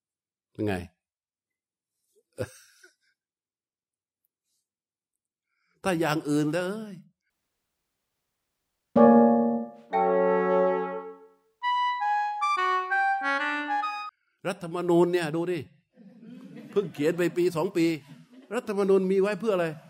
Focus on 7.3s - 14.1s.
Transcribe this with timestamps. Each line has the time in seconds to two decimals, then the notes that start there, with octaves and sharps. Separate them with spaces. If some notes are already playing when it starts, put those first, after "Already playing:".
8.96 A3 A#3 C#5 D5 G#5
9.93 F#3 C#4 A4 E5 G5 A5
11.63 B5
12.01 G#5
12.42 D6
12.58 F#4
12.91 G5
13.23 C#4
13.39 D4
13.69 G#5
13.83 D#6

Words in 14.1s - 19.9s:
รัฐธรรมนูญเนี่ยดูดิพิ่งเขียนไปปีสองปีรัฐธรรมนูญมีไว้เพื่ออะไร